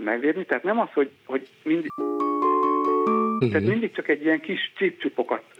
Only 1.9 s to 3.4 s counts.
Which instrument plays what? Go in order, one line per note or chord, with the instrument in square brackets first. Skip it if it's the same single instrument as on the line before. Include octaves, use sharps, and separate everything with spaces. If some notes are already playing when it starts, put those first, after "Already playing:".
Already playing: [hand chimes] D6
D4 F4 G#4
D4 C#6
F#4 A4 C6
D4 C#6
F#4 A4 C#6
A3 D6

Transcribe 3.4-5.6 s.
uh-huh. tehát mindig csak egy ilyen kis csipcsupokat